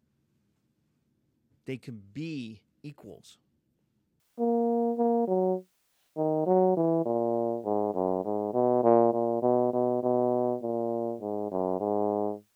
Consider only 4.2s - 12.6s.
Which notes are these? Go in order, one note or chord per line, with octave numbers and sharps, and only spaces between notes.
A#3
A#3
F#3
D#3
F#3
E3
A#2
G#2
F#2
G#2
B2
A#2
A#2
B2
B2
B2
A#2
G#2
F#2
G#2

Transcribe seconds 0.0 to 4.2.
They can be equals.